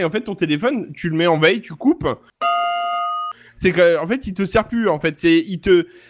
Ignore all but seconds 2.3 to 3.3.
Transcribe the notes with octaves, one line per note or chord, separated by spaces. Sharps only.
F5 D#6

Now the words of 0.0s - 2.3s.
et en fait, ton téléphone, tu le mets en veille, tu coupes.